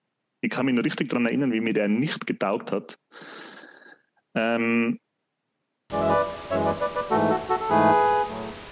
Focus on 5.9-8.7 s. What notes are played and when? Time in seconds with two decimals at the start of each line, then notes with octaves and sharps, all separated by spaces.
5.92 F#2 E3 G#3 D5
6.00 E5
6.09 B4 D5
6.51 F#2 E3 G#3 C#5 E5
6.66 B4 D5
6.80 B4 D5
6.95 B4 D5
7.10 G#2 E3 A3 F#4 A4
7.30 F#4 A4
7.49 F#4 A4
7.60 A4
7.70 G#2 E3 A3 G#4 B4
8.29 A2 F#3 A3